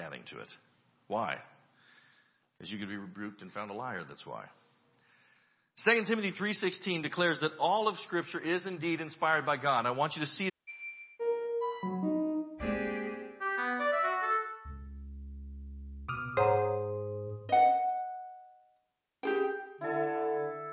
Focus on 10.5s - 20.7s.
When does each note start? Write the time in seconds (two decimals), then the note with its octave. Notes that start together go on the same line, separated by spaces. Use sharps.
10.67 D7
11.19 A#4
11.61 B5
11.83 F#3
12.03 D#4
12.60 G#3 A#3 C4 D4 G4 G#4 D5
13.41 G4
13.58 B3
13.79 D5
13.92 E5
14.03 F#4
14.22 A4
14.65 C#2
16.09 B2 D6 D#6 F6
16.37 G#2 G#4 C5 C#5 F#5 A#5 D#6
17.49 D#5 F#5
19.23 G4 G#4 G5
19.81 D3 E4 A4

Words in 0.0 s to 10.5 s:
adding to it. Why? Because you could be rebuked and found a liar, that's why. 2 Timothy 3:16 declares that all of scripture is indeed inspired by God. I want you to see